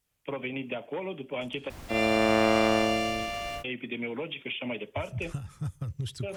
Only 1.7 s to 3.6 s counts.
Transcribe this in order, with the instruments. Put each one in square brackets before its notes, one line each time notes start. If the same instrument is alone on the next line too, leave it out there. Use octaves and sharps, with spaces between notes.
[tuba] A2 [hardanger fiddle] D5 F5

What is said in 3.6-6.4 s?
epidemiologică și așa mai departe. nu știu Dar...